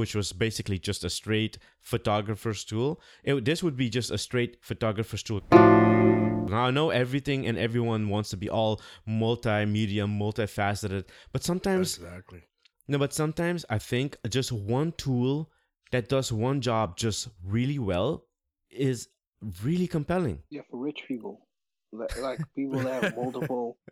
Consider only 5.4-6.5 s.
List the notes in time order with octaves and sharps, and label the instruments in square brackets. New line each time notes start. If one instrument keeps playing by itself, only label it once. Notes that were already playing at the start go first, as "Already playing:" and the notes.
[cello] A2 [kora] F3 D4 [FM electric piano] E4 F#4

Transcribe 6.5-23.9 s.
Now I know everything and everyone wants to be all multimedia, multifaceted, but sometimes Exactly. no, but sometimes I think just one tool that does one job just really well is really compelling. Yeah, for rich people, like, like people that have multiple,